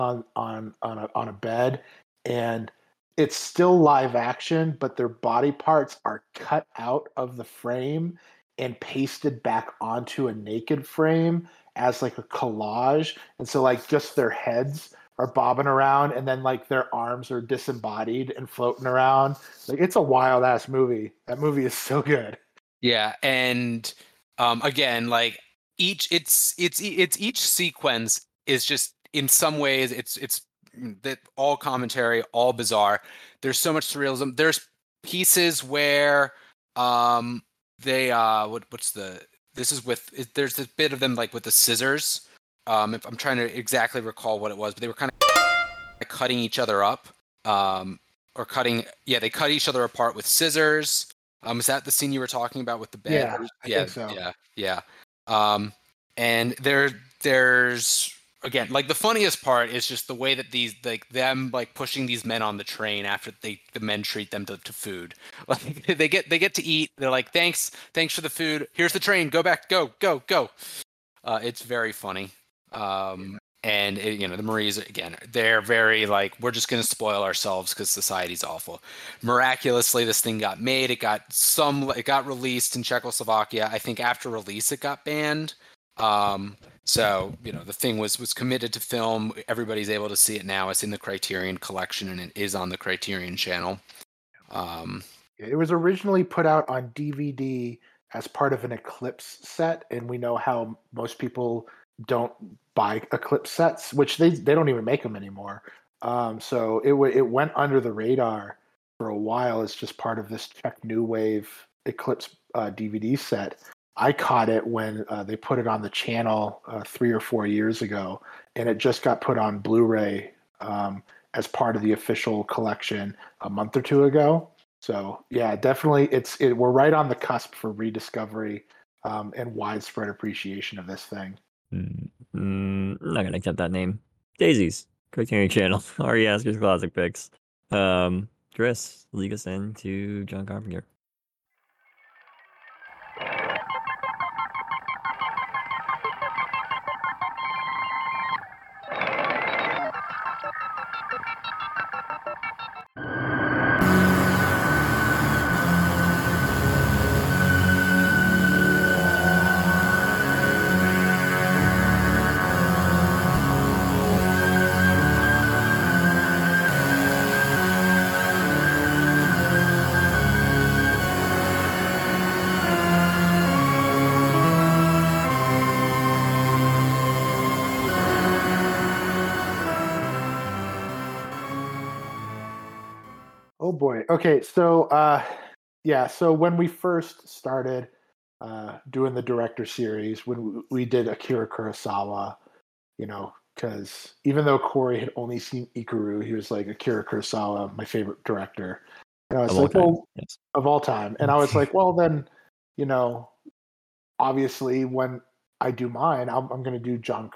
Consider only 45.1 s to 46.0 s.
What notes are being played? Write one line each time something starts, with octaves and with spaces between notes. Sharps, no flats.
D5
D#5
F5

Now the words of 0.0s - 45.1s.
on on on a, on a bed and it's still live action, but their body parts are cut out of the frame and pasted back onto a naked frame as like a collage and so like just their heads are bobbing around and then like their arms are disembodied and floating around. Like it's a wild ass movie. That movie is so good. Yeah and um again like each it's it's it's each sequence is just in some ways it's it's that all commentary all bizarre. There's so much surrealism. There's pieces where um they uh what what's the this is with there's a bit of them like with the scissors. Um, if I'm trying to exactly recall what it was, but they were kind